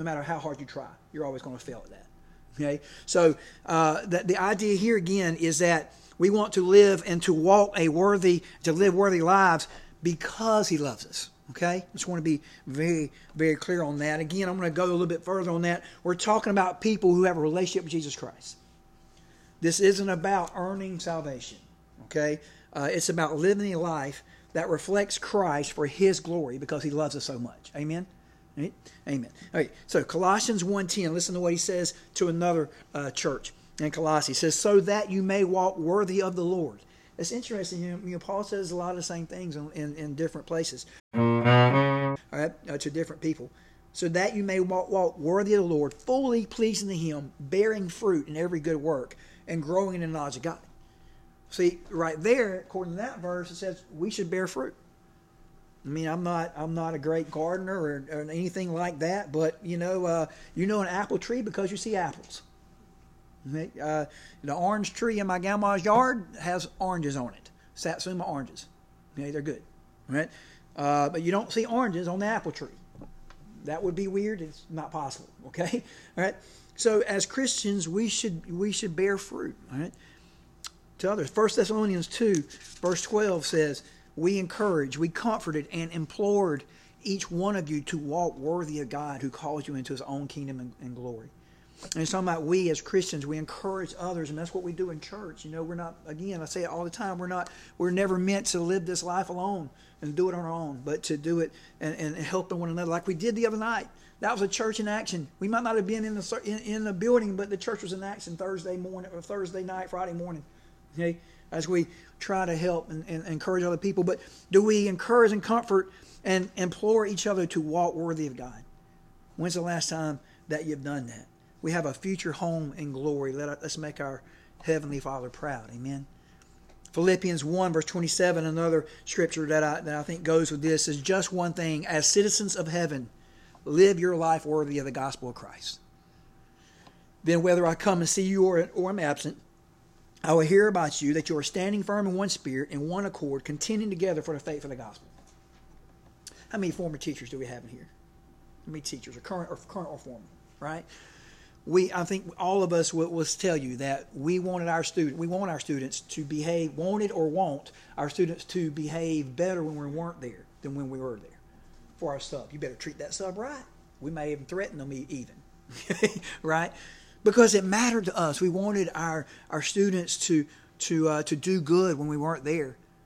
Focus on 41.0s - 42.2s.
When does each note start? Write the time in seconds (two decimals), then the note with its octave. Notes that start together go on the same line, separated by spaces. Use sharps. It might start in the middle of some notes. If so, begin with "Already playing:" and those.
41.15 A#2
41.44 B2
41.73 C#3